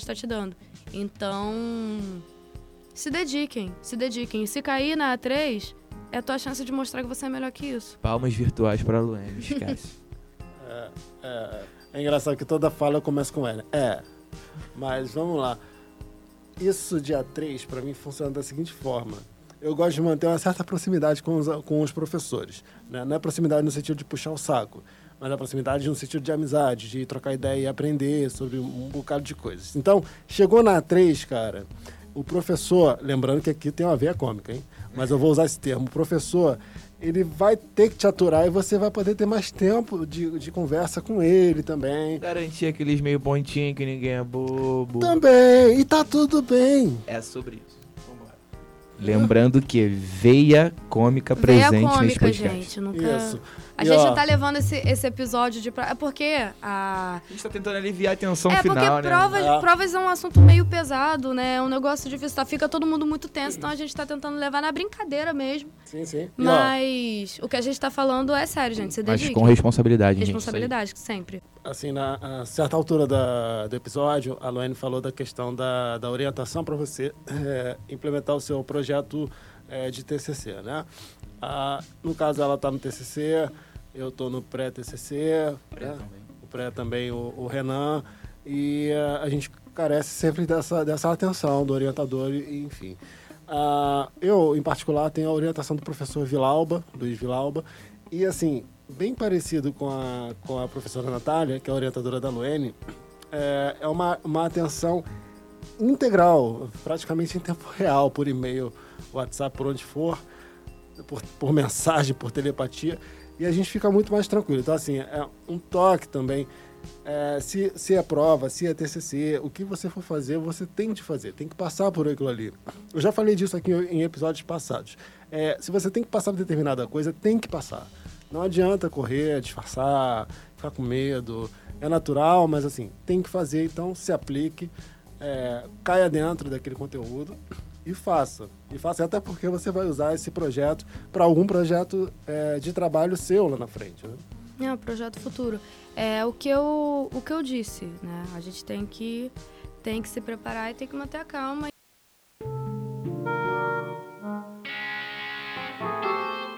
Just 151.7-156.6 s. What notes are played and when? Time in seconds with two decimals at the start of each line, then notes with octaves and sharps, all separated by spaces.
152.41 C3 A4
152.66 G#3
153.04 D#3 D4 F4
153.26 A#4
153.45 F#4 D5
154.21 G#3
154.65 G#3 C#4
155.56 C4
155.80 A3 B3 G#4
156.03 F#4 G4 A4 C5